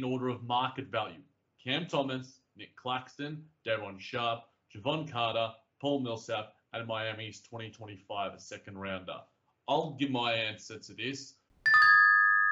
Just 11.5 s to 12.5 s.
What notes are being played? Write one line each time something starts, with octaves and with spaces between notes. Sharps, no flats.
A6
D#6
G#6